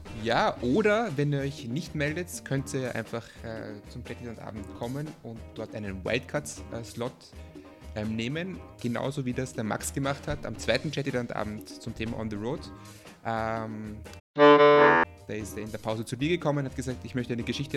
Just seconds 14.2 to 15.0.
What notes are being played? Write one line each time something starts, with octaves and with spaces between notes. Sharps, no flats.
D3
D3
E2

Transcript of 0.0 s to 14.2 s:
Ja, oder wenn ihr euch nicht meldet, könnt ihr einfach äh, zum Plättland-Abend kommen und dort einen Wildcards-Slot äh, nehmen. Genauso wie das der Max gemacht hat am zweiten Chattyland-Abend zum Thema On the Road. Ähm,